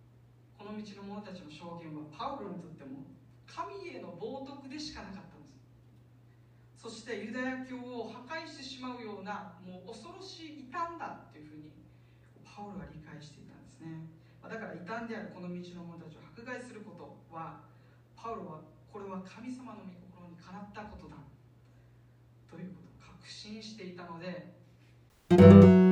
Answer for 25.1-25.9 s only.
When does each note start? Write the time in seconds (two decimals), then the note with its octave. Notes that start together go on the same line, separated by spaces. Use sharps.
25.31 F3
25.38 G2 E3 F#3
25.50 G3
25.62 F#3